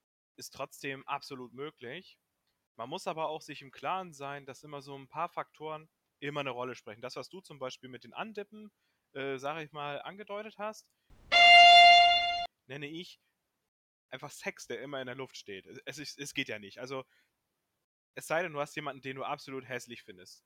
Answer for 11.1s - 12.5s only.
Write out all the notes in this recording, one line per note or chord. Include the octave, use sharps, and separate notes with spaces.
F5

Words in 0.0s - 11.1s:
ist trotzdem absolut möglich. Man muss aber auch sich im Klaren sein, dass immer so ein paar Faktoren immer eine Rolle sprechen. Das, was du zum Beispiel mit den Andippen, äh, sage ich mal, angedeutet hast,